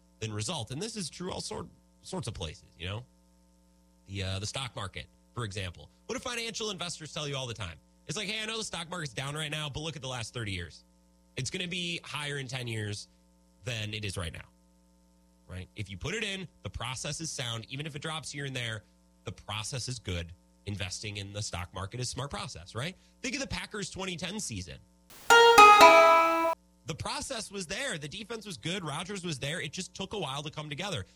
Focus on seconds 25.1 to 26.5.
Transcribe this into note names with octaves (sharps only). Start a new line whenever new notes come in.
A#4
G#4
E4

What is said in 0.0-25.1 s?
than result. And this is true all sort, sorts of places, you know? The, uh, the stock market, for example. What do financial investors tell you all the time? It's like, hey, I know the stock market's down right now, but look at the last 30 years. It's going to be higher in 10 years than it is right now. Right? If you put it in, the process is sound. Even if it drops here and there, the process is good. Investing in the stock market is smart process, right? Think of the Packers 2010 season.